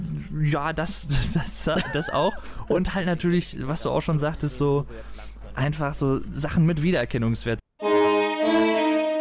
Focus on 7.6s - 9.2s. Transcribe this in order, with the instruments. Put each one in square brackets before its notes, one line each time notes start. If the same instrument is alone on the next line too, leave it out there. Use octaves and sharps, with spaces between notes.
[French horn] G#3 [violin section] D#4
[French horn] A3 [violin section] E4
[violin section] D#4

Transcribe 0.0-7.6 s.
Ja, das, das, das auch. Und halt natürlich, was du auch schon sagtest, so einfach so Sachen mit Wiedererkennungswert.